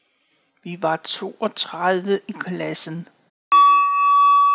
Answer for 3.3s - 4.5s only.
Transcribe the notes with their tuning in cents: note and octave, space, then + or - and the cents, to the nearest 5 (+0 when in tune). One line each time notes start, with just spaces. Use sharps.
C#6 +45